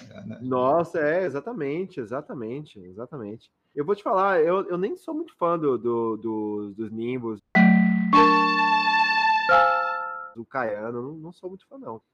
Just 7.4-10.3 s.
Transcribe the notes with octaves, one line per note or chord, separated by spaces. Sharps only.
F#3 A3 B6
D4 A#4 A5 C#6
C5 F5 G#5 E6 F6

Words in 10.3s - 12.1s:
o Caiano, não, não sou muito fã, não.